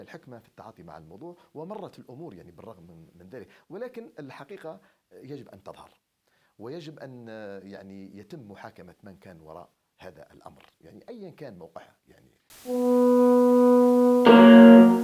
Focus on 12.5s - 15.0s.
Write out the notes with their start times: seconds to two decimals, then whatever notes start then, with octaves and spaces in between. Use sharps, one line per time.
12.68 B3
14.26 F#3 A#3 A#4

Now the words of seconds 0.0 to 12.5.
الحكمة في التعاطي مع الموضوع ومرت الأمور يعني بالرغم من, من ذلك. ولكن الحقيقة يجب أن تظهر ويجب أن يعني يتم محاكمة من كان وراء هذا الأمر. يعني ايا كان موقعها. يعني